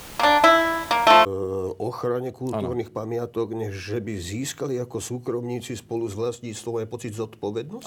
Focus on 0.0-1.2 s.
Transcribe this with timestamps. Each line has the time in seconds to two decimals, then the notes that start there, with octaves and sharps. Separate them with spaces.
0.19 A#3 D4
0.44 E4
0.91 A#3
1.07 F3 A3